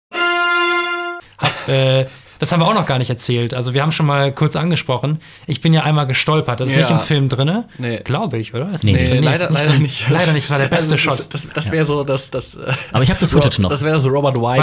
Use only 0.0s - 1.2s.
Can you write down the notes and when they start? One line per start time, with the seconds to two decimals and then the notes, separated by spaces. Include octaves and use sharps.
0.14 F4 F5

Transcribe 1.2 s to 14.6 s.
Hab, äh, das haben wir auch noch gar nicht erzählt. Also, wir haben schon mal kurz angesprochen. Ich bin ja einmal gestolpert. Das ist Ja. nicht im Film drin. Nee. Glaube ich, oder? Ist Nee, nicht nee, ist leider, leider drin. nicht. Leider nicht. Das war der beste Also, das, Shot. Das, das wäre so, das, das. äh, Aber ich habe das Footage noch. Das wäre so Robert White.